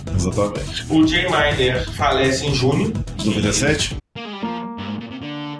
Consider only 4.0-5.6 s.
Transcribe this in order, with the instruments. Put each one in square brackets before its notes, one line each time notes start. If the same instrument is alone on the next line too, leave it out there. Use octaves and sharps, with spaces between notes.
[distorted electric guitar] A#3
G#3
G3
[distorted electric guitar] F3 [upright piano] A#3
[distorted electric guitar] G2
G#2
A#2
C3
D3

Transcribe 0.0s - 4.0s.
Exatamente. O Jay Miner falece em junho De 97?